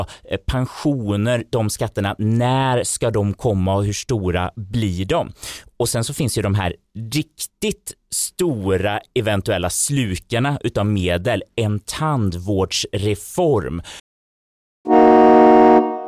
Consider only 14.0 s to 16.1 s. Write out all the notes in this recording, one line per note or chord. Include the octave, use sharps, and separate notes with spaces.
A#3 D#4 F#4